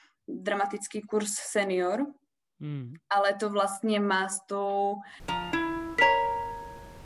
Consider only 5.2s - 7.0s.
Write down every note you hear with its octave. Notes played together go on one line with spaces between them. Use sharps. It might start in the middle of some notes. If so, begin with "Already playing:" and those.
F3 A#5
E4
A#4 C#5 A#5 B6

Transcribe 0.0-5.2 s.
dramatický kurz senior, Hmm. Ale to vlastně má s tou